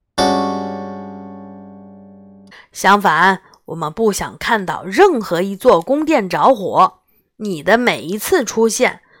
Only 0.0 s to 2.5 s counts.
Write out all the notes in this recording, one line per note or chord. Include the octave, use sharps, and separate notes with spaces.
G2 G#3 C#4 F#4 D6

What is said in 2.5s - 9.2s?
：“相反，我们不想看到任何一座宫殿着火。你的每一次出现